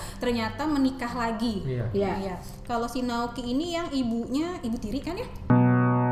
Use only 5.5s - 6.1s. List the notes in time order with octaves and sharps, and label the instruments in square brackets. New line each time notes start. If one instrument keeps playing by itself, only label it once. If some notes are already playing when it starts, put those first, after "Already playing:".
Already playing: [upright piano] B2 F#3